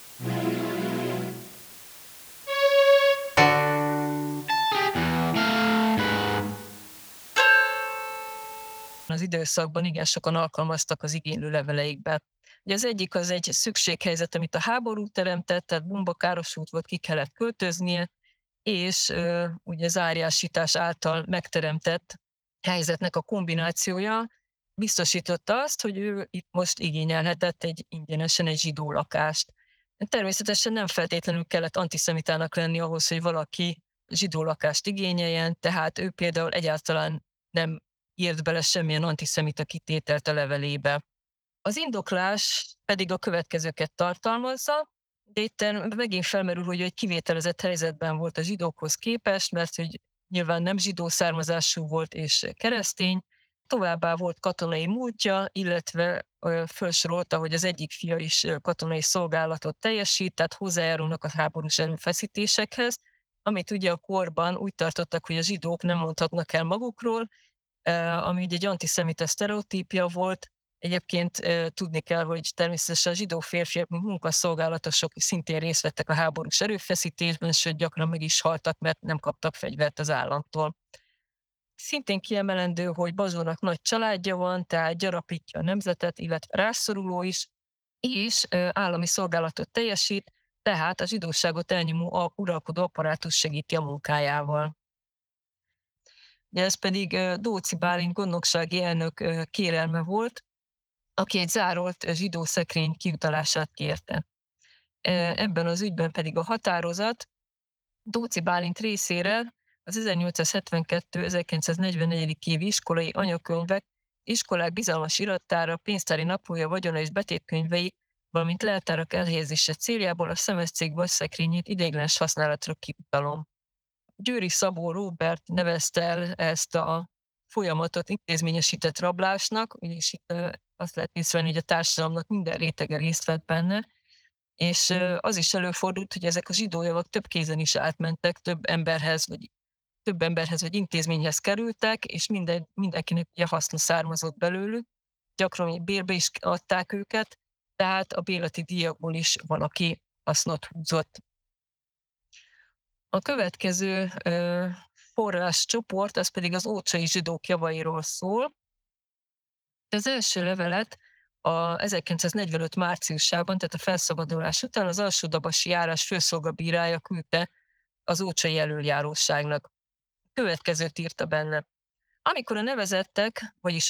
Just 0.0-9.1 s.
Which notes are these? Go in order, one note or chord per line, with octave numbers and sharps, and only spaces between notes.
B2 F#3 G#3 E4 F4
C#5
D3 D4 F#4
A5
G4 G#4
E2 E3
A3 F5
G#2 B4
A4 C5 C#5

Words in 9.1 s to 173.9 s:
az időszakban igen sokan alkalmaztak az igénylő leveleikbe. Ugye az egyik az egy szükséghelyzet, amit a háború teremtett, tehát bombakárosult volt, ki kellett költöznie, és ugye zárjásítás által megteremtett helyzetnek a kombinációja biztosította azt, hogy ő itt most igényelhetett egy ingyenesen egy zsidó lakást. Természetesen nem feltétlenül kellett antiszemitának lenni ahhoz, hogy valaki zsidó lakást igényeljen, tehát ő például egyáltalán nem írt bele semmilyen antiszemita kitételt a levelébe. Az indoklás pedig a következőket tartalmazza, de itt megint felmerül, hogy egy kivételezett helyzetben volt a zsidókhoz képest, mert hogy nyilván nem zsidó származású volt és keresztény, továbbá volt katonai múltja, illetve felsorolta, hogy az egyik fia is katonai szolgálatot teljesít, tehát hozzájárulnak a háborús erőfeszítésekhez, amit ugye a korban úgy tartottak, hogy a zsidók nem mondhatnak el magukról, ami ugye egy antiszemita sztereotípia volt, Egyébként tudni kell, hogy természetesen a zsidó férfiak, munkaszolgálatosok szintén részt vettek a háborús erőfeszítésben, sőt gyakran meg is haltak, mert nem kaptak fegyvert az államtól. Szintén kiemelendő, hogy Bazónak nagy családja van, tehát gyarapítja a nemzetet, illetve rászoruló is, és állami szolgálatot teljesít, tehát a zsidóságot elnyomó uralkodó apparátus segíti a munkájával. Ez pedig Dóci Bálint gondnoksági elnök kérelme volt, aki egy zárolt zsidó szekrény kiutalását kérte. Ebben az ügyben pedig a határozat Dóci Bálint részére az 1872-1944. évi iskolai anyakönyvek, iskolák bizalmas irattára, pénztári naplója, vagyona és betétkönyvei, valamint leltárak elhelyezése céljából a szemeszcég szekrényét ideiglenes használatra kiutalom. Győri Szabó Robert nevezte el ezt a folyamatot intézményesített rablásnak, és itt azt lehet észrevenni, hogy a társadalomnak minden rétege részt vett benne, és az is előfordult, hogy ezek a zsidó javak több kézen is átmentek, több emberhez, vagy több emberhez, vagy intézményhez kerültek, és minden, mindenkinek ugye haszna származott belőlük. Gyakran bérbe is adták őket, tehát a béleti díjakból is van, aki hasznot húzott. A következő forrás csoport, az pedig az ócsai zsidók javairól szól. Az első levelet a 1945 márciusában, tehát a felszabadulás után az alsódabasi járás főszolgabírája küldte az ócsai előjáróságnak. Következőt írta benne. Amikor a nevezettek, vagyis